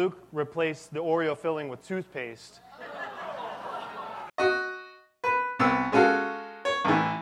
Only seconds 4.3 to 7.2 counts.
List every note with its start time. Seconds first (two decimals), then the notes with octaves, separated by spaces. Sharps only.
4.38 F#4 D#5
5.24 B4
5.59 C2 B3 E6
5.92 G#3 C#4 F4 F#4 A4 F5
6.65 C#5
6.85 A1 E3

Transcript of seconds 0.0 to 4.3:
Luke replaced the Oreo filling with toothpaste.